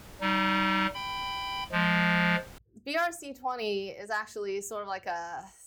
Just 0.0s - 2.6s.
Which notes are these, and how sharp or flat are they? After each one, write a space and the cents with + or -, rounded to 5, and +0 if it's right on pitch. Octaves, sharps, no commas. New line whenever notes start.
G3 -30 D#4 +0
G5 +0 B5 +15
F3 +0 G#3 +15